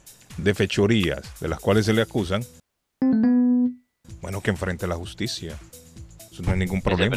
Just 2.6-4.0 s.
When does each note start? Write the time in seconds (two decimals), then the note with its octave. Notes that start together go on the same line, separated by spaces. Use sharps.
3.02 C4
3.13 A3
3.24 B3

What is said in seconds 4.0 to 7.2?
bueno, que enfrente la justicia. Eso no hay ningún Que se problema.